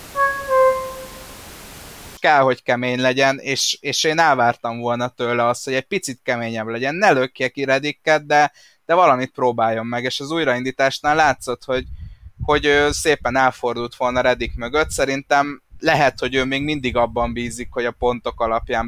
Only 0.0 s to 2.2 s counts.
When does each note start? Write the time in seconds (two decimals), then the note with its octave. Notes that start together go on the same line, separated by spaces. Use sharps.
0.16 C#5
0.48 C5